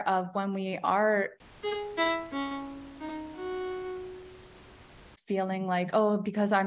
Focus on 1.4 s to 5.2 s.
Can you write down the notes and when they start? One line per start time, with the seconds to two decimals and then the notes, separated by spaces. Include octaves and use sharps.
1.63 G#4
1.98 E4
2.32 C#4
3.00 D#4
3.36 F#4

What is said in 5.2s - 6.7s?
feeling like oh because i'm